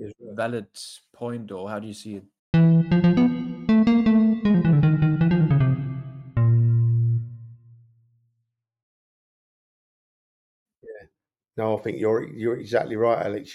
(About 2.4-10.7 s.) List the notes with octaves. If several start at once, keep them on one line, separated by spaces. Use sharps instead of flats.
E3
F3
F3
B3
A3
A#3
A3
G#3
F3
E3
D3
D#3
D#3
E3
F3
D#3
C#3
C3
A#2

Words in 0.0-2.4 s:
valid point, or how do you see it?